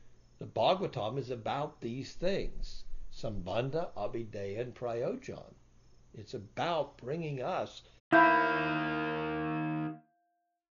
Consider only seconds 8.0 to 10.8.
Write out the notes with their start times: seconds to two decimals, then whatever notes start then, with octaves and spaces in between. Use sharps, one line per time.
8.13 D#3 A#3 E4 F5 G6